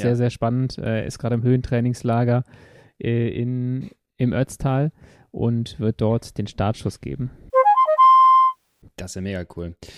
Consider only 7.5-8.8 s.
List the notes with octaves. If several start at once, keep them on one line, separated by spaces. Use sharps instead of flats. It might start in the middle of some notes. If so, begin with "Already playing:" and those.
C5
G#5
C6
D#5
C6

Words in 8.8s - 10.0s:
Das ist ja mega cool.